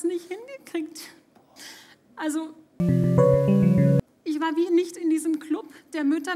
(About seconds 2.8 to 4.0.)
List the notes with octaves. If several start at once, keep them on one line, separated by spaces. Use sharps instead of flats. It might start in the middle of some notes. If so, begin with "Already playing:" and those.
Already playing: F3 D5
C3
C3
C#3 B4 C#5
C#3
G3
F3
C#3